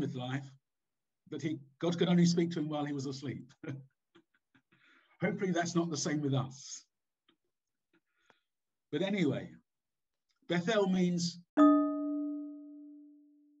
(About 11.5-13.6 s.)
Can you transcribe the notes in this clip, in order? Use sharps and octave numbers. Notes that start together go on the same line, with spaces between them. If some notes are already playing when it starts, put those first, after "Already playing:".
D4 D#5 D#6